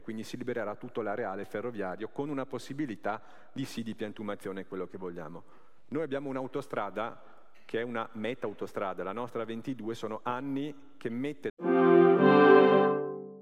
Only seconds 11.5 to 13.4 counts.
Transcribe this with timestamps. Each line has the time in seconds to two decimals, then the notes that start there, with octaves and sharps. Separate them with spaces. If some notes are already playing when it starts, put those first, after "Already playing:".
11.63 F3 C4 G4
12.19 D3 G3 C4 G4 C5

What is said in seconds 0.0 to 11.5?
e quindi si libererà tutto l'areale ferroviario con una possibilità di sì di piantumazione, quello che vogliamo. Noi abbiamo un'autostrada che è una meta autostrada, la nostra 22 sono anni che mette